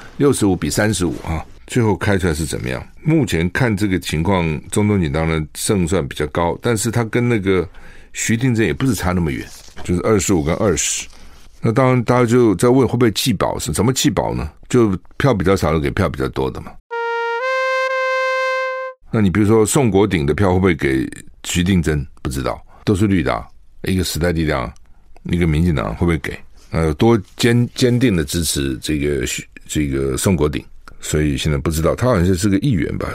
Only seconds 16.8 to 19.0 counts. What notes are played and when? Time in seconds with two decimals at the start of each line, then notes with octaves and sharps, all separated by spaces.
16.92 A#4
17.40 C5
17.89 C5